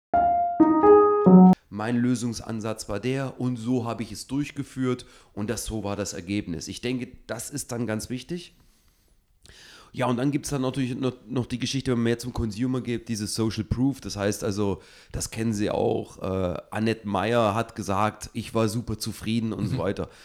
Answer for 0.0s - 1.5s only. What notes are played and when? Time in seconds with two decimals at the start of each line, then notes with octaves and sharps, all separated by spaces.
0.14 F5
0.60 D#4
0.83 G#4
1.26 F#3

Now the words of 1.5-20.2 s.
mein Lösungsansatz war der und so habe ich es durchgeführt und das so war das Ergebnis. Ich denke, das ist dann ganz wichtig. Ja, und dann gibt es dann natürlich noch, noch die Geschichte, wenn man mehr zum Consumer geht, dieses Social Proof. Das heißt also, das kennen Sie auch. Äh, Annette Meyer hat gesagt, ich war super zufrieden und so weiter.